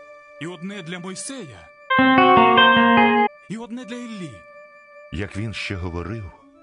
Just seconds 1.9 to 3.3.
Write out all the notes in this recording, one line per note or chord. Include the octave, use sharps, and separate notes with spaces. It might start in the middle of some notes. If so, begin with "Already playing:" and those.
Already playing: C5
C4
F#4
A#3
C5
A#3
G#4